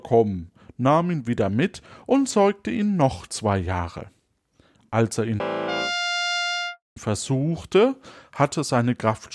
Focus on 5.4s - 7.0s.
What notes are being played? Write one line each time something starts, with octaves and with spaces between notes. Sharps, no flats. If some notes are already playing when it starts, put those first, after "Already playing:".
Already playing: A2 E3 G3 C4
F5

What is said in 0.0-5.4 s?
kommen, nahm ihn wieder mit und säugte ihn noch zwei Jahre. Als er ihn